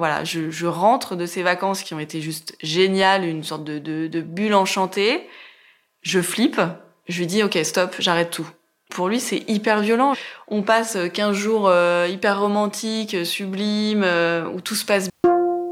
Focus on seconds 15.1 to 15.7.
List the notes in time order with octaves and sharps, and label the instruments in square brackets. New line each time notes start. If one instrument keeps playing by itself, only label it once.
[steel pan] F4